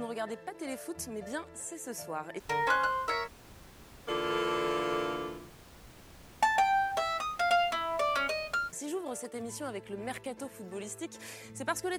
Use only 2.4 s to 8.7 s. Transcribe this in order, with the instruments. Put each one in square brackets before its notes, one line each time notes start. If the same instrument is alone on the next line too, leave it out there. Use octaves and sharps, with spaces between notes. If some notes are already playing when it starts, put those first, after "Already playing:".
[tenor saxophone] D3 [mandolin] A#4
[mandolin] C#4 D#6 F#6 [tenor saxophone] C5
[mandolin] F#6
[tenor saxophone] A#4 [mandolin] C#5 E5
[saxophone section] D3 E3 A#3 D4 F4 A4
[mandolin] A5
G5
E5
D#6
F5
F5
E4
D5
C#4
D#5
F6